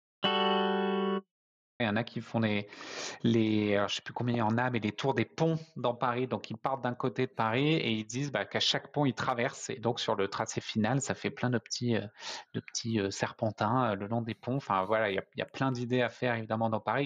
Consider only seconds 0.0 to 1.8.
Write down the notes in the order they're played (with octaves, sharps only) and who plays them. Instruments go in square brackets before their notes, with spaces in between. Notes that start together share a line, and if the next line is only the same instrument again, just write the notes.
[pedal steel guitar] G3 F#4 A4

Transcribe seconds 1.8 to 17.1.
Il y en a qui font les, les je sais plus combien il y en a, mais les tours des ponts dans Paris. Donc ils partent d'un côté de Paris et ils disent bah, qu'à chaque pont ils traversent. Et donc sur le tracé final, ça fait plein de petits, euh, de petits euh, serpentins le long des ponts. Enfin voilà, il y a, il y a plein d'idées à faire évidemment dans Paris.